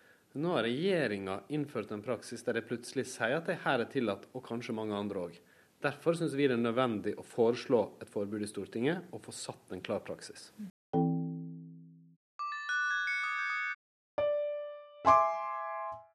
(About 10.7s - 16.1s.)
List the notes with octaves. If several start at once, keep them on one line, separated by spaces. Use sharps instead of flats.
E3 C4 E4 A4 G5
D6
A6
F#6
G#6
C#7
D#6
G6
D#6
D5
E5 G#5 C6 D6